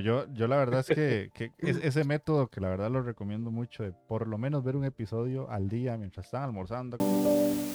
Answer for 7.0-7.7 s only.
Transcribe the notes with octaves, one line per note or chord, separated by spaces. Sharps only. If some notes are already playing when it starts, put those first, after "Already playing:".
Already playing: B2 G3 B3 D4
D5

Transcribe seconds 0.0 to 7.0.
yo, yo la verdad es que, ese método que la verdad lo recomiendo mucho de por lo menos ver un episodio al día mientras están almorzando,